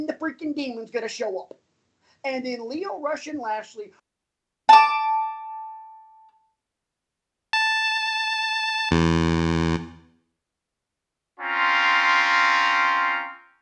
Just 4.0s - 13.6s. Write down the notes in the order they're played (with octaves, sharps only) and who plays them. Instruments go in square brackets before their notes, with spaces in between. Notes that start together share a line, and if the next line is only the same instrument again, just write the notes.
[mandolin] A5 D6
[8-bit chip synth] A5
E2
[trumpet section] C4 C#4 F4 A#5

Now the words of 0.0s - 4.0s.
the freaking demon's going to show up. And then Lio Rush and Lashley